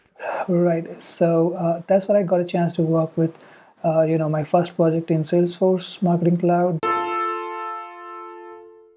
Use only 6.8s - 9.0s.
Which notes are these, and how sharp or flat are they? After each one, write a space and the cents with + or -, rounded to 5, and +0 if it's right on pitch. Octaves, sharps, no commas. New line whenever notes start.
F4 +0 A4 +0